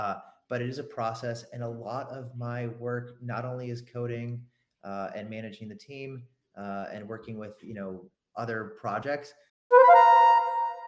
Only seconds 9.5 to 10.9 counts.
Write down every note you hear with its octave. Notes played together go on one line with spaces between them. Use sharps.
B4
C5
B5
F5
A#5